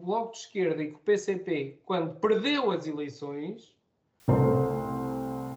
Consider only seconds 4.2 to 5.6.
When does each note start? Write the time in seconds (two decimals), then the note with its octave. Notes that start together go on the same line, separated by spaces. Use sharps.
4.28 C2 A3 A4 C5 C6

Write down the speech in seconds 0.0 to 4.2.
Bloco de Esquerda e com o PCP quando perdeu as eleições,